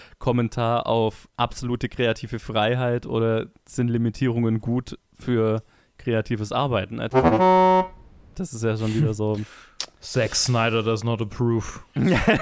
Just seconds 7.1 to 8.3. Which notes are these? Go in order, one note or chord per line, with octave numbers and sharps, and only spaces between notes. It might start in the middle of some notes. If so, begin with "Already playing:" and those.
C3
E2
A2
F#3